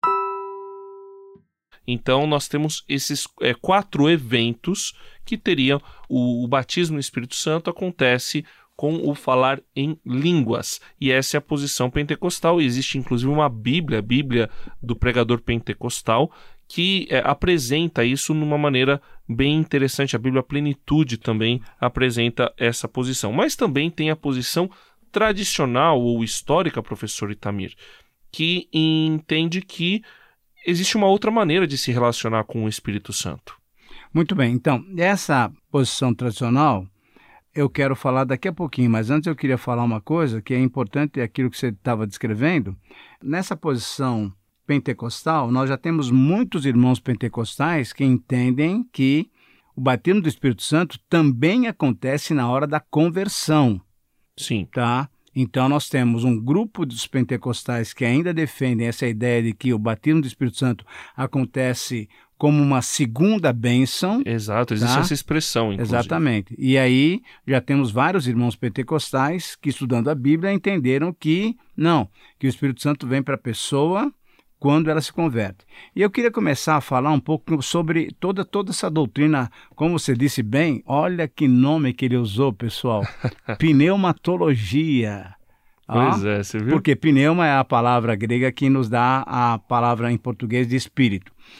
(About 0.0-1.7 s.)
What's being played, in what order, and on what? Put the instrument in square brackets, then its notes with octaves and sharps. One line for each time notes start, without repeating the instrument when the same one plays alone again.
[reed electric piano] G4 B5 [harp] E6